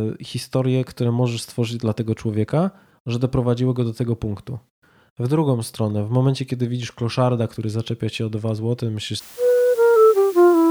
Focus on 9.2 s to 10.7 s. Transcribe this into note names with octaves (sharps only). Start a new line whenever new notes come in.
B4
A#4
A4
G4
F4
E4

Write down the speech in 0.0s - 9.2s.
historie, które możesz stworzyć dla tego człowieka, że doprowadziły go do tego punktu. W drugą stronę, w momencie, kiedy widzisz kloszarda, który zaczepia cię o 2 zł, myślisz